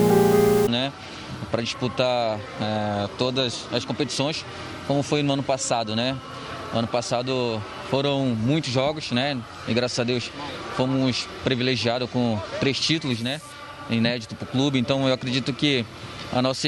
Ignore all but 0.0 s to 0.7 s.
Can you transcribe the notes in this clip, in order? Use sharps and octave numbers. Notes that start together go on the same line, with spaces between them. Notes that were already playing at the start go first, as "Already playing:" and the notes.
Already playing: A#2 F3 G#3
G4
G#4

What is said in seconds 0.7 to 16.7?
né? Para disputar é, todas as competições, como foi no ano passado, né? Ano passado foram muitos jogos, né? E graças a Deus fomos privilegiados com três títulos, né? inédito para o clube. Então eu acredito que a nossa